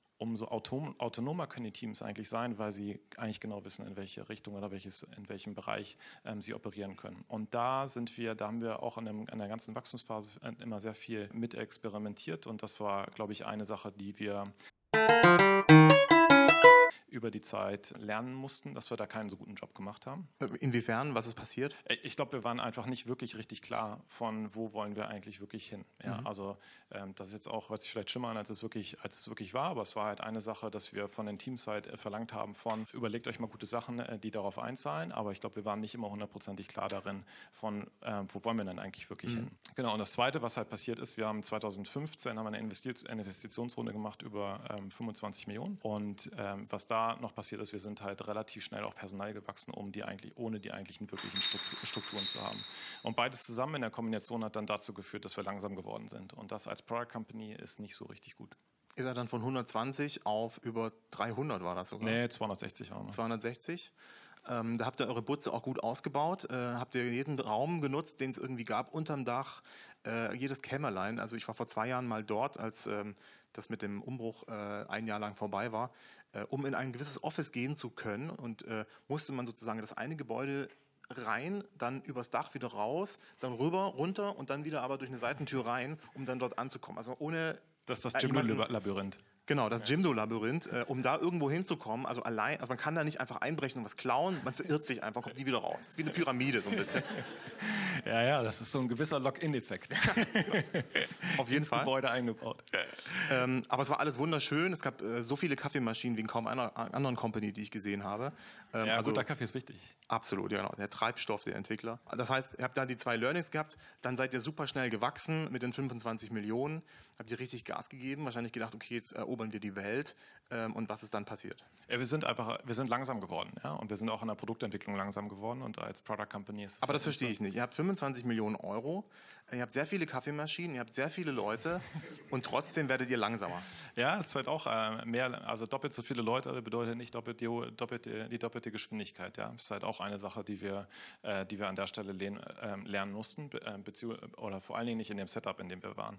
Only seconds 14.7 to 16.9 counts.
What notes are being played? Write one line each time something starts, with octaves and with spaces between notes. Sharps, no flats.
A3
A#3
F3
G3
D#3
C#5
E4
C#4
E5
B4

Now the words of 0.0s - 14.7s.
umso autom autonomer können die Teams eigentlich sein, weil sie eigentlich genau wissen, in welche Richtung oder welches, in welchem Bereich ähm, sie operieren können. Und da sind wir, da haben wir auch an, dem, an der ganzen Wachstumsphase immer sehr viel mit experimentiert und das war, glaube ich, eine Sache, die wir